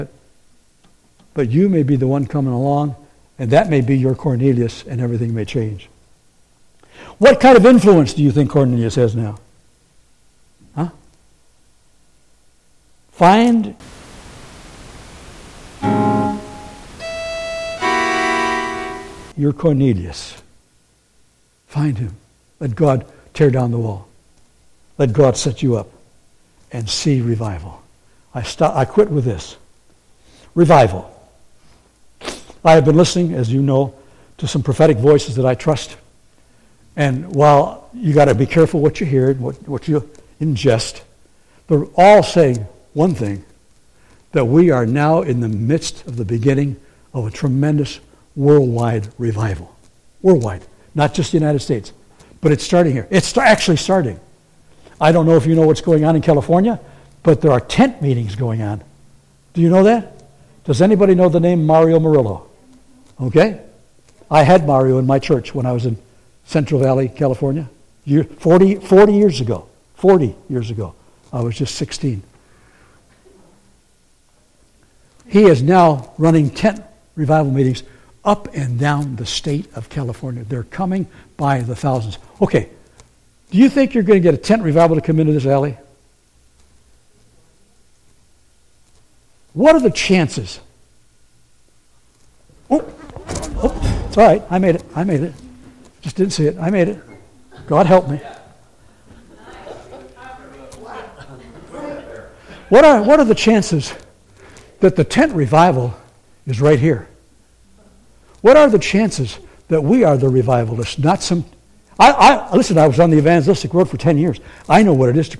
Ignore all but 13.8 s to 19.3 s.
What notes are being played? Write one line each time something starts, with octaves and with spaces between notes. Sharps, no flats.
A2 C3 F3 G#3 C#4
E5
A#3 E4 F#4 G4 F#5 B5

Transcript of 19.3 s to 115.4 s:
your Cornelius. Find him. Let God tear down the wall. Let God set you up and see revival. I, stop, I quit with this. Revival. I have been listening, as you know, to some prophetic voices that I trust. And while you got to be careful what you hear, what, what you ingest, they're all saying one thing that we are now in the midst of the beginning of a tremendous worldwide revival. Worldwide, not just the United States, but it's starting here. It's actually starting. I don't know if you know what's going on in California, but there are tent meetings going on. Do you know that? Does anybody know the name Mario Murillo? Okay? I had Mario in my church when I was in Central Valley, California, 40, 40 years ago. 40 years ago. I was just 16. He is now running tent revival meetings up and down the state of California. They're coming by the thousands. Okay, do you think you're going to get a tent revival to come into this alley? What are the chances? Oh, oh, it's all right. I made it. I made it. Just didn't see it. I made it. God help me. What are, what are the chances that the tent revival is right here. What are the chances that we are the revivalists, not some. I, I, listen, I was on the evangelistic road for 10 years. I know what it is to